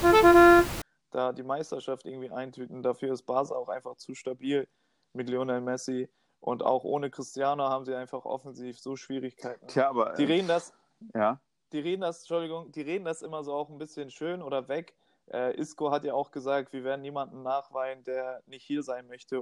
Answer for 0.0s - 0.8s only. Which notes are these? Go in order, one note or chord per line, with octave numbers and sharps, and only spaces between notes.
F4
A4
F4
F4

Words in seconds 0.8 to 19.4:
da die Meisterschaft irgendwie eintüten. Dafür ist Barca auch einfach zu stabil mit Lionel Messi. Und auch ohne Cristiano haben sie einfach offensiv so Schwierigkeiten. Tja, aber. Die reden das. Ja. Die reden das, Entschuldigung, die reden das immer so auch ein bisschen schön oder weg. Äh, Isco hat ja auch gesagt, wir werden niemanden nachweinen, der nicht hier sein möchte